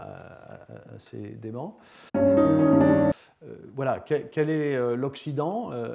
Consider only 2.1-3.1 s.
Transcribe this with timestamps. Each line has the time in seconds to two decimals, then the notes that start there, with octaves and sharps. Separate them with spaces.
2.14 G2 C#4
2.37 D#4
2.44 D#3
2.59 C#4
2.73 G2
2.81 D4